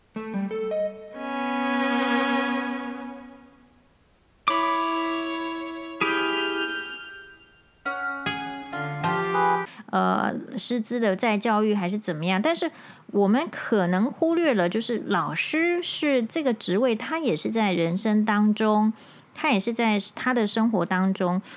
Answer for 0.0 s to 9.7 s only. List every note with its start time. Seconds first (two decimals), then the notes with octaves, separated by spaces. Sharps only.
0.16 A3
0.34 G3
0.51 A4
0.71 D#5
1.16 B3 C#4
4.48 E4 C#5 B5 D6
6.01 E4 G4 G#4 F6 G6
7.85 C#4 F#5
8.26 G#4
8.73 D3 F4
9.04 F3 F4 G4 G5
9.34 G#4 B4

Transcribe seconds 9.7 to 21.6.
呃师资的再教育，还是怎么样？但是我们可能忽略了，就是老师是这个职位，他也是在人生当中，他也是在他的生活当中。